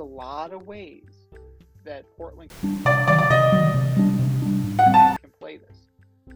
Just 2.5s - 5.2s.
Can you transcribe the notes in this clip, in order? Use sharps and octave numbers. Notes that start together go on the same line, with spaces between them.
G3 D4
C3 D5
D#3 F#3 D5
D5
C3 D#5
D#3 F#3
C3
G3 D4
C3
G3 D4
A2
F#5
G3 C4
A5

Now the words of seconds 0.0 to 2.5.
a lot of ways that Portland